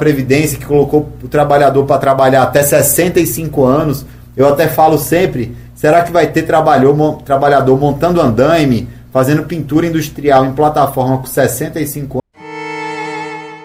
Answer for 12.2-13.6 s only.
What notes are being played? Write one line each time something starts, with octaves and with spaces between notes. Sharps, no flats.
D#3 A4